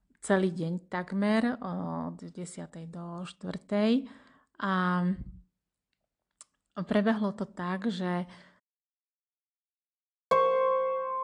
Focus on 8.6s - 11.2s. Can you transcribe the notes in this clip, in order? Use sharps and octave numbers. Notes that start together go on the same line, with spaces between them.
C5 C#6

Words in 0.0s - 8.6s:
Celý deň takmer od 10. do 4. A prebehlo to tak, že